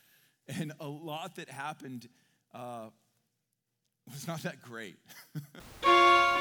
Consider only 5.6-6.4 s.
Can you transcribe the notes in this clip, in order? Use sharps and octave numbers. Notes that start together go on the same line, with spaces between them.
F4 C#5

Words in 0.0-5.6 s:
And a lot that happened uh, was not that great.